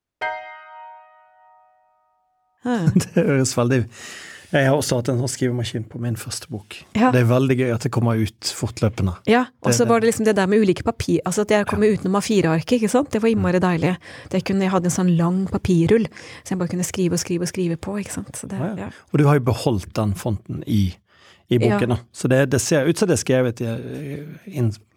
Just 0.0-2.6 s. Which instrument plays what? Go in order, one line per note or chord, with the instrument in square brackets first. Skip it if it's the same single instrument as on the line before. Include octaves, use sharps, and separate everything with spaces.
[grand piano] D#5 F#5 A#5 G6 C7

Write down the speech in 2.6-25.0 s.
det høres veldig jeg har også hatt en sånn skrivemaskin på min første bok. Ja. Det er veldig gøy at det kommer ut fortløpende. Ja, og så var det liksom det der med ulike papir, altså at jeg kom ja. utenom A4-arket, ikke sant. Det var innmari mm. deilig. Det kunne, jeg hadde en sånn lang papirrull, så jeg bare kunne skrive og skrive og skrive på, ikke sant. Det, ja, og du har jo beholdt den fonten i, i boken, da. Så det, det, ser ut som det er skrevet inn...